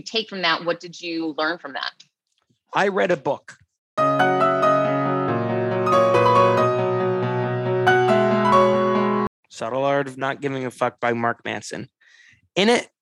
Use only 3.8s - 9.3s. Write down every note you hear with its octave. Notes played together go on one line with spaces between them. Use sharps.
C#3 D#5 D#6
F#3 F#5 F#6
F#3 E5 E6
C#3 D#5 D#6
C#3
F#3
A#2
F#3
F#3
D#6
A#2 C#5 C#6
A#2 B4 B5
B5
F#3 C#5 C#6
B2 D#5 D#6
F#3
F#3
B2
B2
F#3
B2 F#5 F#6
G#3 E5 E6
G#3
B5
B2 C#5 C#6
B2
G#3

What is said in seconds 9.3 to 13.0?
Subtle Art of Not Giving a Fuck by Mark Manson. In it,